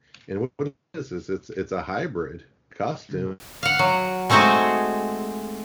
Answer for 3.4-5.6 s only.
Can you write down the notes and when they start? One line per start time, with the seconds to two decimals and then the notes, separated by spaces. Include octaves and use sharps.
3.63 F5 F#5
3.79 F#3
4.30 G#3 A3 C4 D#4 F#4 G#4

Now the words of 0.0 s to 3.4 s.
And what, what is this? It's it's a hybrid costume.